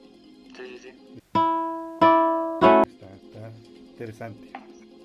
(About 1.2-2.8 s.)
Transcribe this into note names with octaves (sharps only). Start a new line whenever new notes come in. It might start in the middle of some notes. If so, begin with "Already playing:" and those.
E4
E4 D5
A3 C#4 E4 F#4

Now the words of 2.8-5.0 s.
Está, está interesante.